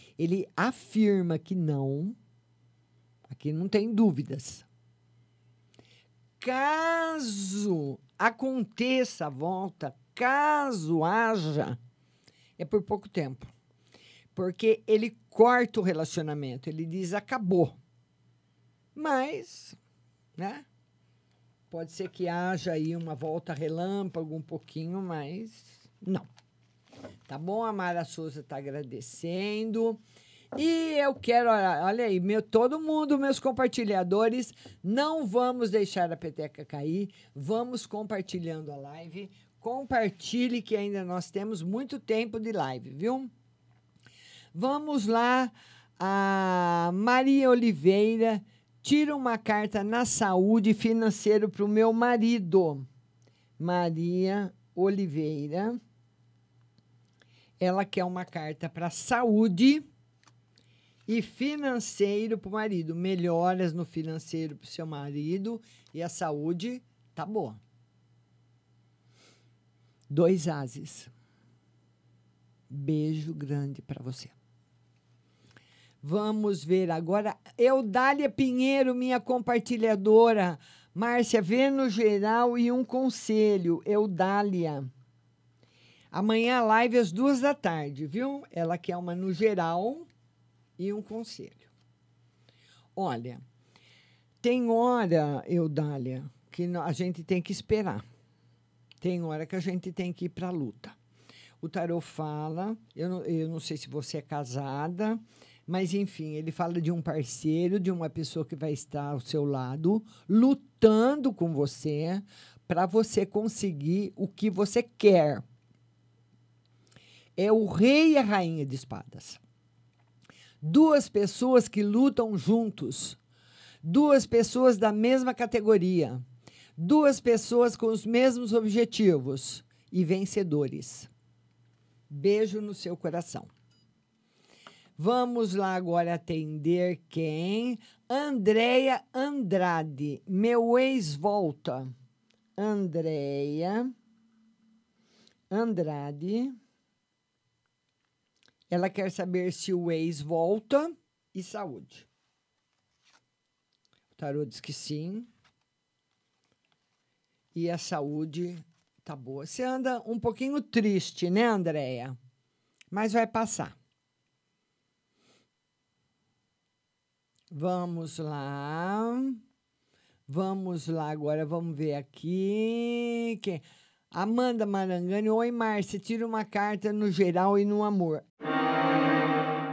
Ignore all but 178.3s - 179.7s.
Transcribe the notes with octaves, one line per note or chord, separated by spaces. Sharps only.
D#3 E3 C4 C#4